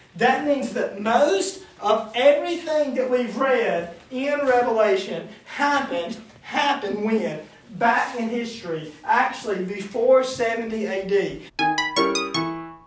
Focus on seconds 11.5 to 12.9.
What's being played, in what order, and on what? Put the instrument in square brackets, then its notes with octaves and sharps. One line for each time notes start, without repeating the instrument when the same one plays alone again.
[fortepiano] D#3 [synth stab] G#5
[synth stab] B5
[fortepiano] G3 C#4 E4 A#4 [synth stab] C#6
[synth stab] D#6
[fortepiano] E3 [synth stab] C#6